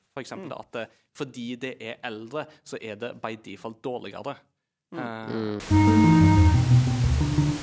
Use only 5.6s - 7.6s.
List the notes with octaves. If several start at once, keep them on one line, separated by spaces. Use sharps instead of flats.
G2 D#4
A3
E3
G2
E2
B2
B2
B2
D2
D3
D3